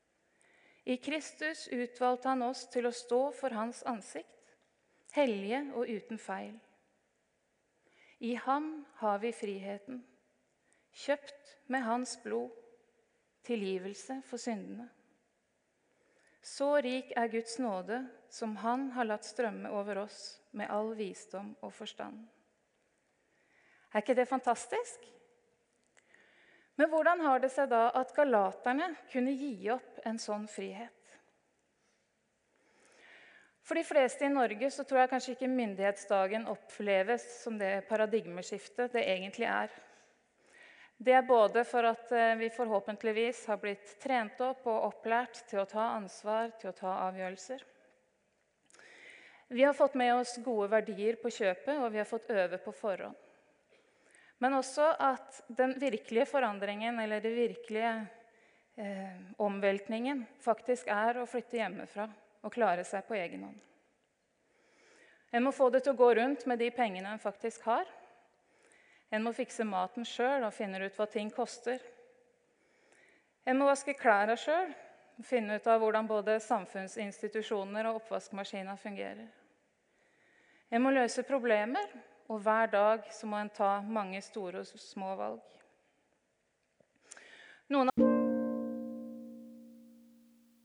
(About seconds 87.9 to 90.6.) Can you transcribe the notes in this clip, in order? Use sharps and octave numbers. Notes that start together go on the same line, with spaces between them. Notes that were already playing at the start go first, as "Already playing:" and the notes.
A#3 D4 C5